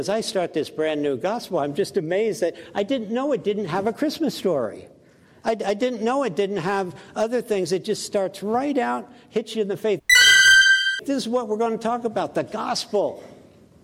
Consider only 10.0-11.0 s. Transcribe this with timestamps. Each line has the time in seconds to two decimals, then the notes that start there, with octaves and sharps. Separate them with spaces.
10.09 B6
10.15 F#6
10.21 G6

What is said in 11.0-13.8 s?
This is what we're going to talk about the gospel.